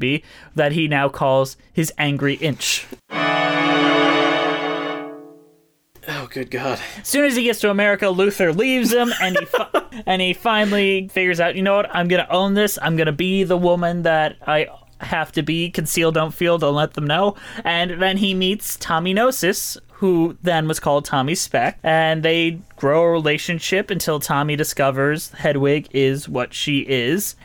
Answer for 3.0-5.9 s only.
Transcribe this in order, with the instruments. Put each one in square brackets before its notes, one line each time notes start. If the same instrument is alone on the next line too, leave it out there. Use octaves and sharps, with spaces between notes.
[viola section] D3 E3 D4 C#5 D#5 F#5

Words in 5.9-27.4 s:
Oh, good God. As soon as he gets to America, Luther leaves him, and he fi- and he finally figures out, you know what? I'm gonna own this. I'm gonna be the woman that I have to be. Conceal, don't feel, don't let them know. And then he meets Tommy Gnosis, who then was called Tommy Speck, and they grow a relationship until Tommy discovers Hedwig is what she is.